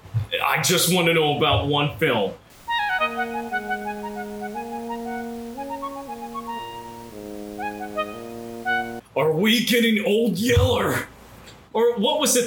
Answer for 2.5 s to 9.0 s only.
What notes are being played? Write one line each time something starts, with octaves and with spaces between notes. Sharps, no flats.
A#5
G#5
F#5
A#3 D#5
F#5
G#5
G#3 F#5
F#5
G#5
A#5
F#5
F#5
A#3 G#5
G#5
A#5
F#5
C#4 G#5
A#5
C#6
G#5
A#3 G#5
G#5
C#6
A#5
A#2
G#2
F#5
G#5
F#5
D#5
A#2
A#2 F#5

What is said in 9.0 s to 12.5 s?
Are we getting Old Yeller? Or what was it?